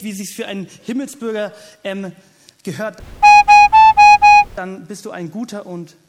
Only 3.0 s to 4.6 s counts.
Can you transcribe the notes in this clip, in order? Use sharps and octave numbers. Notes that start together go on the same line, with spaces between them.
G#5
G#5
A5
G#5
G#5